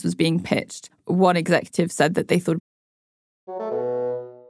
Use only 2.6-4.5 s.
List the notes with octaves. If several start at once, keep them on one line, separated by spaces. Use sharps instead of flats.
F#3
A3
B2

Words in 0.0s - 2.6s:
was being pitched, one executive said that they thought it'd